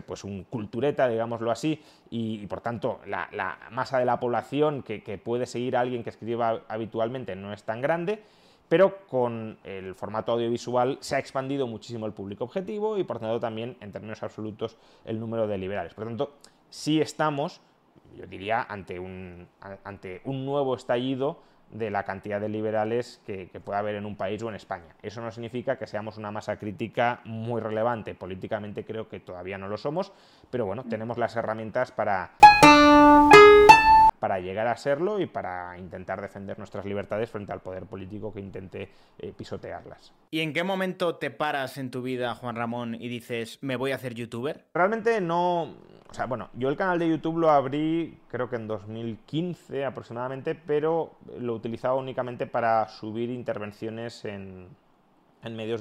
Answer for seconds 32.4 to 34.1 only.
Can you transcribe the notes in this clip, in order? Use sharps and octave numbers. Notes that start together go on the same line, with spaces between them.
G#5
D4
G#4
A5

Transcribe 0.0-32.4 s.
pues un cultureta, digámoslo así, y, por tanto la, masa de la población que, que puede seguir a alguien que escriba habitualmente no es tan grande, pero con el formato audiovisual se ha expandido muchísimo el público objetivo y por tanto también en términos absolutos el número de liberales. Por tanto, sí estamos, yo diría, ante un, ante un nuevo estallido de la cantidad de liberales que, pueda haber en un país o en España. Eso no significa que seamos una masa crítica muy relevante. Políticamente creo que todavía no lo somos, pero bueno, tenemos las herramientas para,